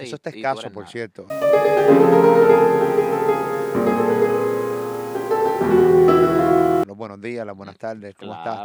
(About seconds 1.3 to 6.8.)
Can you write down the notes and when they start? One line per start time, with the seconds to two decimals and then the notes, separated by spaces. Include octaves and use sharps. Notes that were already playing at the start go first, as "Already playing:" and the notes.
Already playing: C#3 D#5
1.42 D5
1.53 G#4
1.65 G#4
1.77 G4
1.88 C#3 F3 A3 C4 G#4
2.00 A4
2.12 A#4
2.24 A#4
2.35 A#4
2.42 A4
2.49 G#4
2.58 A4
2.81 G4
2.97 G#4
3.12 A4
3.28 G#4
3.74 A#2 G3 C4
3.87 G#4
3.98 A4
4.09 B4
4.22 G#4
5.15 G4
5.31 A4
5.45 G4
5.61 E2 B2 G#3 G4
5.70 F#4
5.78 G4
6.08 E4
6.23 F#4
6.38 F4